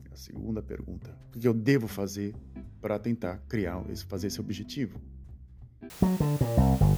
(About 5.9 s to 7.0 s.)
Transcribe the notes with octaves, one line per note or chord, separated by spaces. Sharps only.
F#3
D3
A#2
C2
G1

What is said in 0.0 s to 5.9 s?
A segunda pergunta. O que eu devo fazer para tentar criar, fazer esse objetivo?